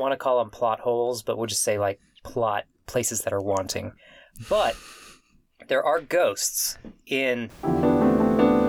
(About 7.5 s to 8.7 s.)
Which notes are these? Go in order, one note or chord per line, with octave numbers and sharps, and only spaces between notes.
E2 D3 F3 E4 G4
B3 D4
A3 C4
A3 C4
B3 D4